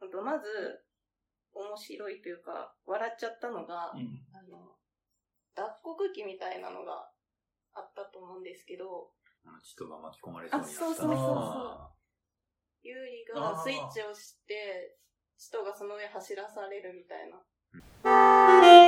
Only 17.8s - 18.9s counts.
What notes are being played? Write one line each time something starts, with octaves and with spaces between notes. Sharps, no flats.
B3 G4 A4
F#4
F4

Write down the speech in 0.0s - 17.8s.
まず、面白いというか、笑っちゃったのが、うん。あの、脱穀機みたいなのがあったと思うんですけど、あの、チトが巻き込まれそうになった。あそうそうそうそうあユーリがスイッチをして、チトがその上走らされるみたいな。